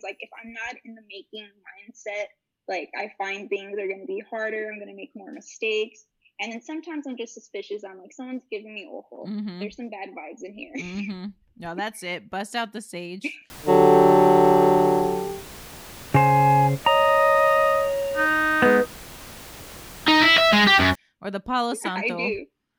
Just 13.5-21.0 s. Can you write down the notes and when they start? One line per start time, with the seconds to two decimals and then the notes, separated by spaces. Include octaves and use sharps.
13.66 D3 F#3 G4 A4
16.14 C#3 C5 G#5
16.86 C#5 D#5 A#5
18.17 D#4
18.62 G#3 B3 B4
20.08 D#4
20.22 E4
20.38 E5
20.53 G#3
20.67 G4
20.79 F#2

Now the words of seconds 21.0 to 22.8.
or the Palo Santo. I do.